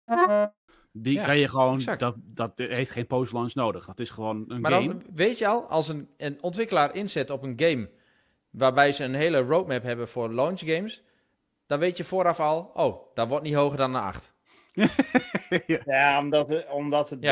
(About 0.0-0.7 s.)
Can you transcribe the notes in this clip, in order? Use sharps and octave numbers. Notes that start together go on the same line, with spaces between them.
A#3
F4
F#4
G#3